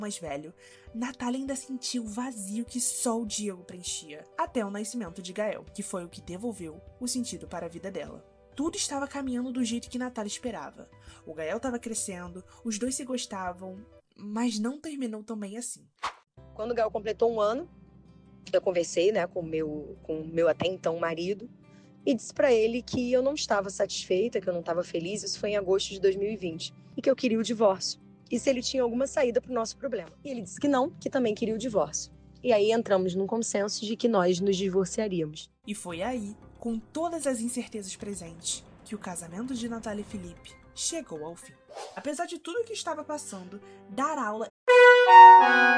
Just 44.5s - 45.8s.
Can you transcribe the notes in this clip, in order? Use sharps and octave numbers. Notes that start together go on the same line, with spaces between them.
B4
F#4 A#5
B3 C4 F#4 F#5 G#5